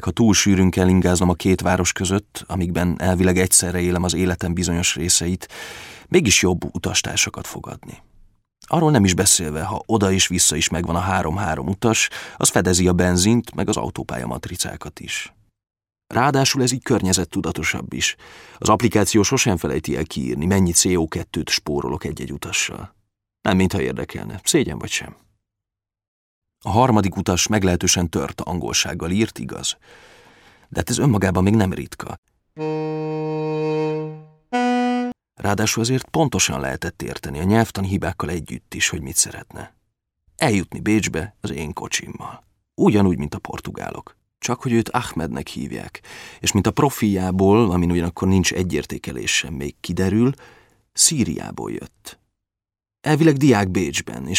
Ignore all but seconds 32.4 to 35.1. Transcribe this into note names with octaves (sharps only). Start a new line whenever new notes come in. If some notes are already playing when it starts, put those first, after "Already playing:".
D#3
B3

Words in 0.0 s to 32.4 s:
ha túl sűrűn kell ingáznom a két város között, amikben elvileg egyszerre élem az életem bizonyos részeit, mégis jobb utastársakat fogadni. Arról nem is beszélve, ha oda és vissza is megvan a három-három utas, az fedezi a benzint, meg az autópálya matricákat is. Ráadásul ez így környezettudatosabb is. Az applikáció sosem felejti el kiírni, mennyi CO2-t spórolok egy-egy utassal. Nem mintha érdekelne, szégyen vagy sem. A harmadik utas meglehetősen tört angolsággal írt, igaz. De hát ez önmagában még nem ritka.